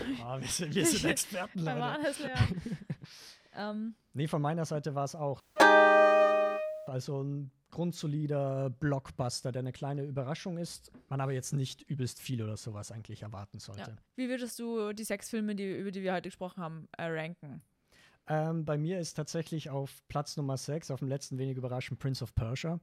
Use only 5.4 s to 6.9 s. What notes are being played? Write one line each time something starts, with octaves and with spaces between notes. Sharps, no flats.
G#3 D#4 G4 D#5